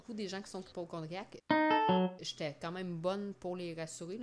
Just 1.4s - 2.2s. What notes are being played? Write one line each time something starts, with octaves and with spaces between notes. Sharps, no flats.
D#4
A4
F#3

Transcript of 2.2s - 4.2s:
J'étais quand même bonne pour les rassurer.